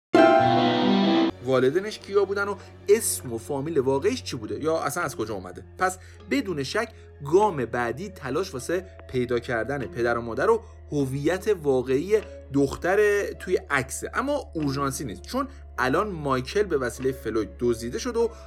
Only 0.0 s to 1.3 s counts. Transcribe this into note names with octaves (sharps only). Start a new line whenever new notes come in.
F4 E5 G5
B2
B3 D#4
G3
C4 E4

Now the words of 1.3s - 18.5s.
والدینش کیا بودن و اسم و فامیل واقعیش چی بوده؟ یا اصلا از کجا اومده؟ پس بدون شک گام بعدی تلاش واسه پیدا کردن پدر و مادر و هویت واقعی دختر توی عکسه اما اورژانسی نیست چون الان مایکل به وسیله فلوید دزدیده شد و